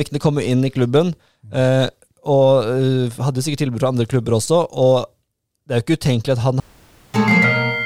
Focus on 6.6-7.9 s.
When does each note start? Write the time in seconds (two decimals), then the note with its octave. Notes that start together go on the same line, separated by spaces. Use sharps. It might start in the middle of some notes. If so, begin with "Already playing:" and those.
7.14 G#3 A3 A4
7.28 F3 F#3 A#3 C7
7.42 B2 A#3 D#5 F6 B6